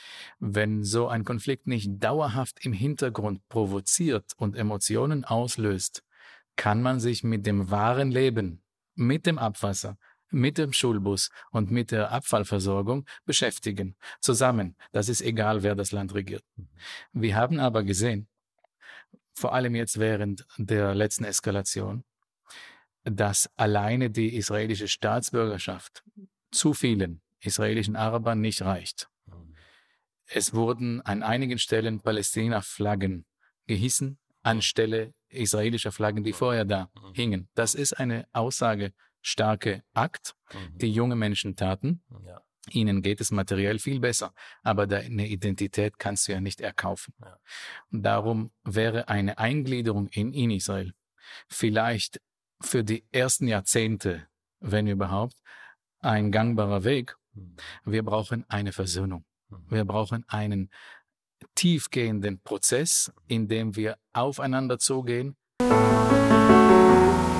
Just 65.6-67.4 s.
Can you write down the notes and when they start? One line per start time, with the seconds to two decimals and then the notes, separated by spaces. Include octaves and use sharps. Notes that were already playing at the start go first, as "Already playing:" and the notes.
Already playing: B3
65.70 A2 A4
65.90 A3
66.10 C#4
66.30 A3
66.49 A3 F#4
66.69 F#3
66.89 E2
67.08 F#3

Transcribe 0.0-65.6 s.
Wenn so ein Konflikt nicht dauerhaft im Hintergrund provoziert und Emotionen auslöst, kann man sich mit dem wahren Leben, mit dem Abwasser, mit dem Schulbus und mit der Abfallversorgung beschäftigen. Zusammen. Das ist egal, wer das Land regiert. Wir haben aber gesehen, vor allem jetzt während der letzten Eskalation, dass alleine die israelische Staatsbürgerschaft zu vielen israelischen Arabern nicht reicht. Es wurden an einigen Stellen Palästina-Flaggen gehissen, anstelle israelischer Flaggen, die vorher da hingen. Das ist eine Aussage starke Akt, mhm. die junge Menschen taten. Ja. Ihnen geht es materiell viel besser, aber deine Identität kannst du ja nicht erkaufen. Ja. Darum wäre eine Eingliederung in, in Israel vielleicht für die ersten Jahrzehnte, wenn überhaupt, ein gangbarer Weg. Mhm. Wir brauchen eine Versöhnung. Mhm. Wir brauchen einen tiefgehenden Prozess, in dem wir aufeinander zugehen.